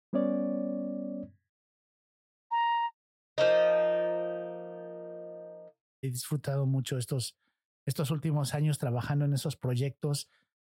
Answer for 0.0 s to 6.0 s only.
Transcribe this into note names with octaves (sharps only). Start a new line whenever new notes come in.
G3 B3 C#4 C#5 D5
A#5
F3 A#3 D#4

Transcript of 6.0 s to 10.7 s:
He disfrutado mucho estos, estos últimos años trabajando en esos proyectos.